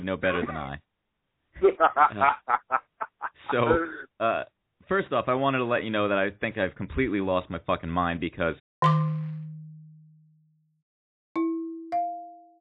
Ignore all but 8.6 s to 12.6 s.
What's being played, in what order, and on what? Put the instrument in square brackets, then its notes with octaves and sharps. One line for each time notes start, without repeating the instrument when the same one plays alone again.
[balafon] D#3 C6 D6
E4
F5